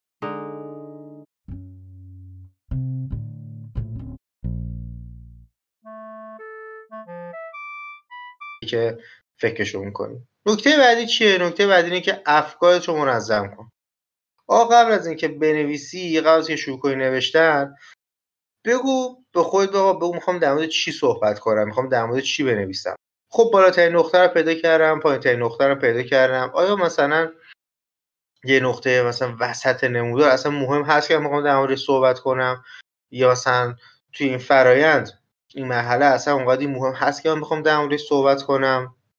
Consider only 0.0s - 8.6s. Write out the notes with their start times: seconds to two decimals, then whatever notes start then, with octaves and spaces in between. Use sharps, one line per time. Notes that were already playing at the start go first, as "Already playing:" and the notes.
0.22 D3 G#3 D#4
1.48 F#2 C#4
2.71 C3
3.11 A2 D3
3.75 A#1 A2
3.95 D1 C#4
4.44 A#1
5.85 A3
6.39 A4
6.91 A3
7.06 F3
7.33 E5
7.54 D6
8.11 B5
8.41 D6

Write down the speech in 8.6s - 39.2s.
که فکرشو می‌کنی. نکته بعدی چیه؟ نکته بعدی اینه که افکارت رو منظم کن. آقا قبل از اینکه بنویسی قبل از اینکه شروع کنی نوشتن بگو به خود بگو بگو می‌خوام در مورد چی صحبت کنم؟ می‌خوام در مورد چی بنویسم؟ خب بالاترین نقطه رو پیدا کردم پایینترین نقطه رو پیدا کردم. آیا مثلا یه نقطه مثلا وسط نمودار. اصلا مهم هست که می‌خوام در مورد صحبت کنم. یا مثلا توی این فرایند این مرحله اصلا اونقدر مهم هست که من می‌خوام در مورد صحبت کنم؟